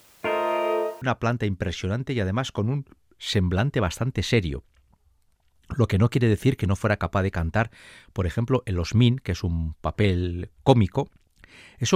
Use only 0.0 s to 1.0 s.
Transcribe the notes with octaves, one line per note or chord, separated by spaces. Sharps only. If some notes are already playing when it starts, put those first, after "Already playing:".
A3 F4 A4 A#4 C5 D#5